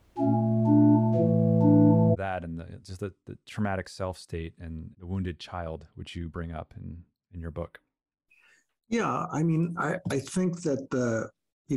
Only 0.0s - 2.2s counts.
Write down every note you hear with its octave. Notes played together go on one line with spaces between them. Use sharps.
A#2 A3 C#4
D4
A2 E3 A3
D4